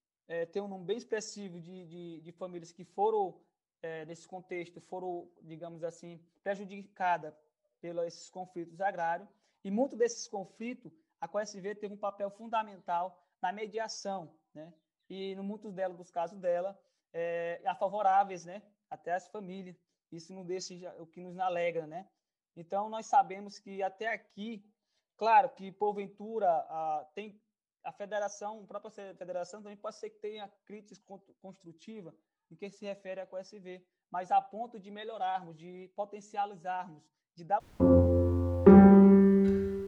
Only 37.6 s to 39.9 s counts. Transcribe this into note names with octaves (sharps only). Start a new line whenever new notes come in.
F2
G3